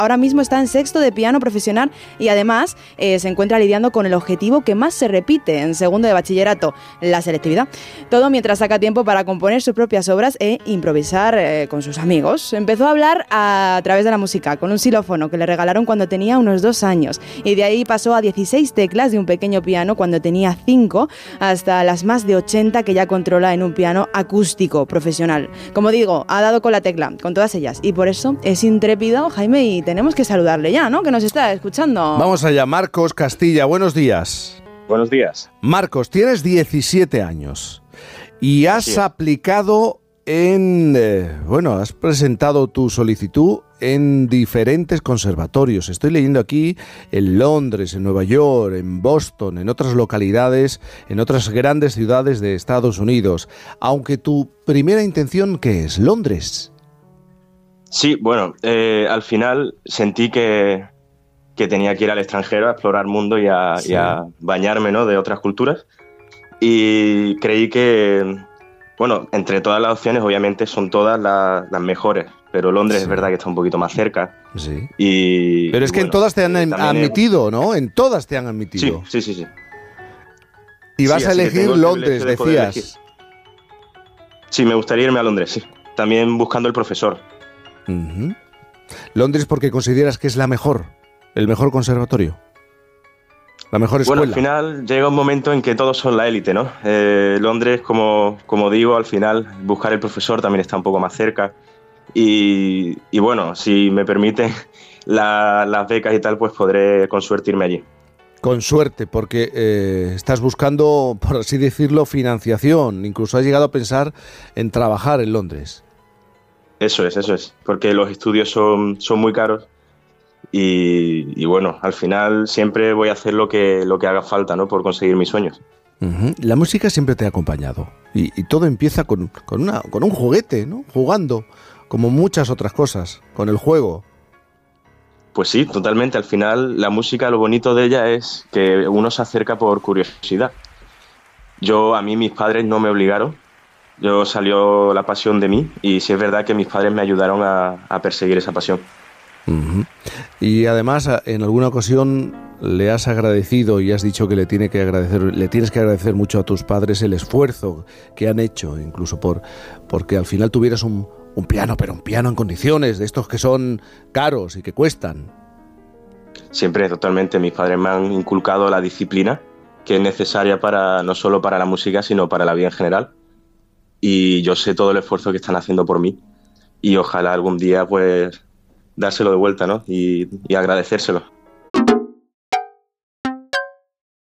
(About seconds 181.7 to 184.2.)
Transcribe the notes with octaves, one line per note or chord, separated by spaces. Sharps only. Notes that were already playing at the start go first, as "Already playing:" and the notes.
A#3 C4 D#4 F#4
A#3 B3 D4 F4 G#4 A4
G#4 A#4 F#5 G5 G6
C4
C#5 F#5 C6 G6